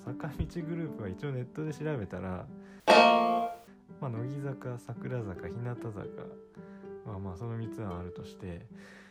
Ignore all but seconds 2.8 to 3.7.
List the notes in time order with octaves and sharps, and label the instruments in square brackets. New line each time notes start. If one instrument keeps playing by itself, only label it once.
[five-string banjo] F3 A3 A#3 D#5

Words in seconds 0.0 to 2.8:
坂道グループは一応ネットで調べたら、